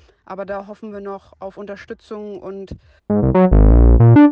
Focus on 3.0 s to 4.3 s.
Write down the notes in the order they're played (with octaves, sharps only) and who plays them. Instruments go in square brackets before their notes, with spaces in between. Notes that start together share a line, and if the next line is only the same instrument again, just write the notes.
[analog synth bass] G#2
C2
F#3
G#1
A#1
A#2
D4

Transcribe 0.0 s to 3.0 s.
Aber da hoffen wir noch auf Unterstützung und